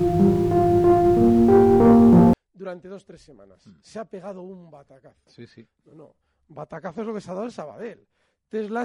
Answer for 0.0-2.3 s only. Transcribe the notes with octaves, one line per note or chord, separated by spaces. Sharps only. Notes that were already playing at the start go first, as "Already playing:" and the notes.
Already playing: E3 F4
G3
F4
F4
A#3
G4
A#3
F3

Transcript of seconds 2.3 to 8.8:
durante dos tres semanas. Mm. Se ha pegado un batacazo. Sí, sí. No, no. Batacazo es lo que se ha dado el Sabadell. Tesla